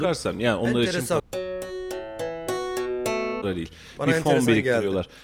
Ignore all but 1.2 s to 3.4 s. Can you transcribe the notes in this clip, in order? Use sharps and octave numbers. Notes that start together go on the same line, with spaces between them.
F#3
F#4
A2
E3
F#4
B2
A3